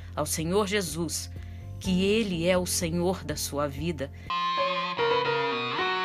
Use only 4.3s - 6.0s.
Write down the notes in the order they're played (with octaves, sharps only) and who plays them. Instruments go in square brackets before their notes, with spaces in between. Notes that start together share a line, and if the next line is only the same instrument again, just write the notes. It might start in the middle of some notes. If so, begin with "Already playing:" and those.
Already playing: [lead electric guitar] F3
[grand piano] C#5
[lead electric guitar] C#3 [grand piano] A#4
[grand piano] B4
[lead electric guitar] C#3 [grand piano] A#4
[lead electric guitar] B2
[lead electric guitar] F#3 [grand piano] F#4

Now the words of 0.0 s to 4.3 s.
ao Senhor Jesus, que Ele é o Senhor da sua vida